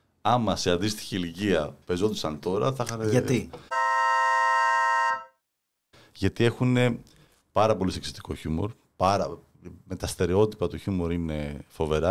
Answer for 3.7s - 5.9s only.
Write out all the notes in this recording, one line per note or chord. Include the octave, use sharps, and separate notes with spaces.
C5 E5 A#5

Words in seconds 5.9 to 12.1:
Γιατί έχουν ε, πάρα πολύ σεξιστικό χιούμορ, πάρα, με τα στερεότυπα του χιούμορ είναι φοβερά.